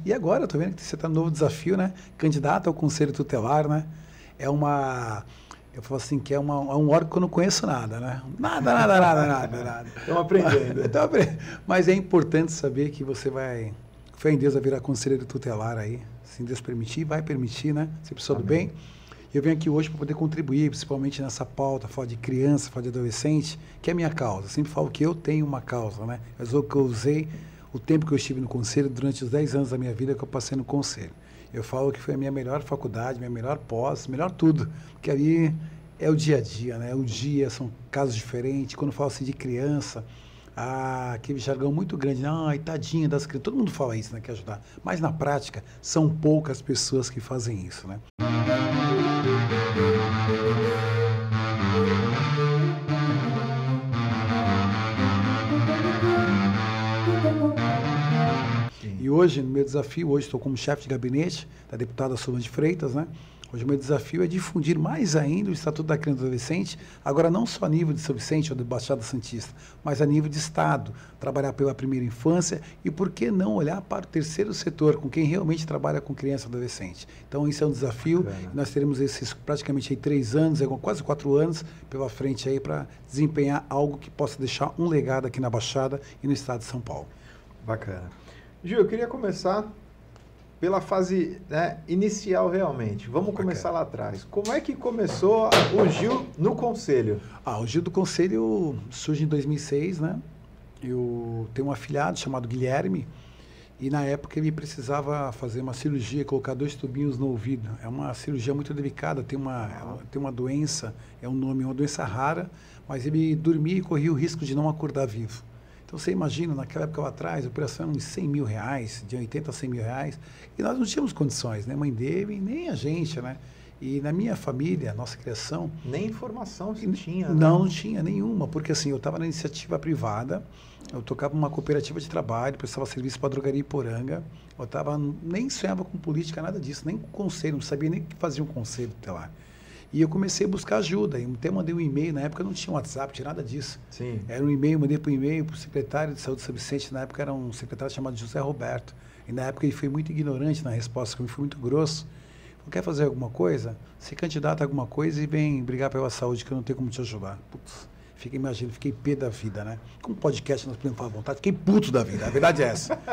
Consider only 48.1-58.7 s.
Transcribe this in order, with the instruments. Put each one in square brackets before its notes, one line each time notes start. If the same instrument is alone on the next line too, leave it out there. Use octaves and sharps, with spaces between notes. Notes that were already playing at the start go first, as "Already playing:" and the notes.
[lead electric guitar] A#2 [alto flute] D#4
[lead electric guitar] C3 [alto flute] D#4
[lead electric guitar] D3 [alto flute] C4
[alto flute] G4
[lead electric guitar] D3 [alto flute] F4
[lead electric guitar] A#2 [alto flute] G4
[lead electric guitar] A2 [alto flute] A#4
[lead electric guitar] G2 [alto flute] A4
[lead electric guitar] A2
A2
[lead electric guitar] A2 [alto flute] A4
[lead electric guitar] A#2 [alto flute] A4
[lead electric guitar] A#2
[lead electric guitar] A2 [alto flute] A#4
[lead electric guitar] A2
G2
[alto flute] A4
[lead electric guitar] G2 [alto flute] A#4
[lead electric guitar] A#2
C3
D3
[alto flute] A4
D#4
F4
[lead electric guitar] D3 [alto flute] D#4
[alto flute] D4
[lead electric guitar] A#2
C3
[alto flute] A#3
A3
A#3
C4
[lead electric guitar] A#2 [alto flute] C4
[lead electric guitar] A2 [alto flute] A#3
[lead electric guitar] A2 [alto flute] A#3
[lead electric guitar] G2
A2
[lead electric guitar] G2 [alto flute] C4
[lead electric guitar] A2 [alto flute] C4
[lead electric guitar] A#2 [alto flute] D4
[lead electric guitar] A2 [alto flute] D#4
[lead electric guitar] A2 [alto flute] F4
[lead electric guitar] A2 [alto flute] F4
[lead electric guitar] A2
G2
A2
[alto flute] F4
D#4
D4
[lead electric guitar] A#2 [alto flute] A#3
[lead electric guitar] C3
D3
D3
[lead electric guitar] D#3 [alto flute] A#3
[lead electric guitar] C3
A#2